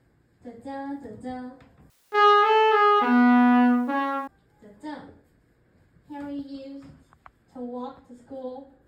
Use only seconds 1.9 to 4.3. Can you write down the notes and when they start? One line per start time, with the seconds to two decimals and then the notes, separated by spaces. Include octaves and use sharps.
2.14 G#4
2.43 A4
2.72 G#4
3.02 B3
3.88 C#4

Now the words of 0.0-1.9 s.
哒哒哒哒，